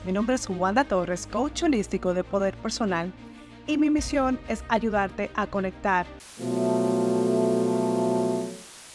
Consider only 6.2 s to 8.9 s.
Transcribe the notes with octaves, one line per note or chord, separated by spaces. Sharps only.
B2 F3 F#3 A3